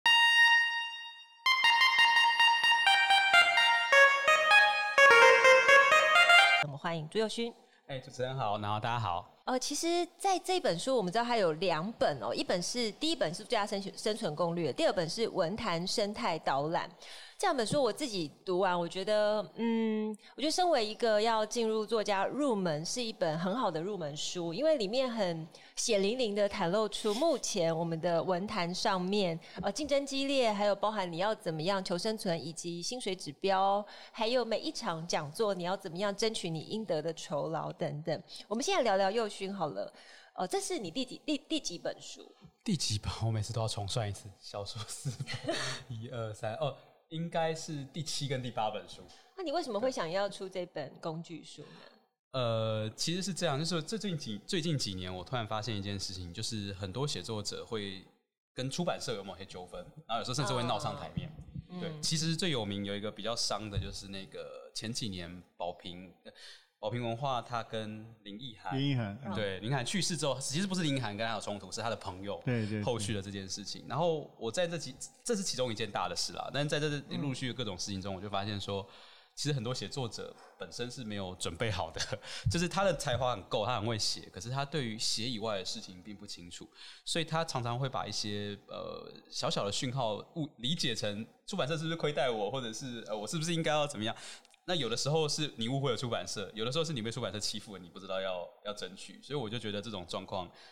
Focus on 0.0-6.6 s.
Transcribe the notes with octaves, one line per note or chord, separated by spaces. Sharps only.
A#5
C6
A#5
C6
A#5
A#5
A#5
A#5
G5
G5
F5
A#5
C#5
D#5
G#5
C#5
A#4
C5
C5
C#5
D#5
F5
F5
G5